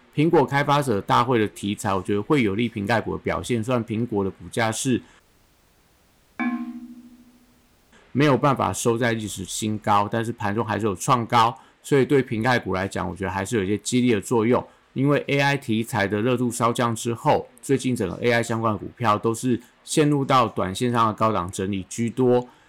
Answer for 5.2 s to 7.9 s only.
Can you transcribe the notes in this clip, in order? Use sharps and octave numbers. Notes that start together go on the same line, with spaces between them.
A#3 B3 D#4